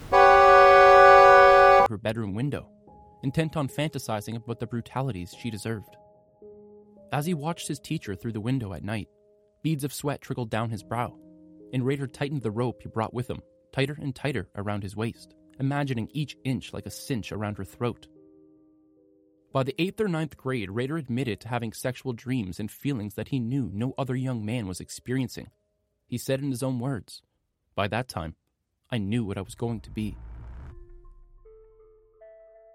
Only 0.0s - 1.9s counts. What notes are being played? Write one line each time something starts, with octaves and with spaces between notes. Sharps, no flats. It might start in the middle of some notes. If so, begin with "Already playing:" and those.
G4 B4 C#5 F#5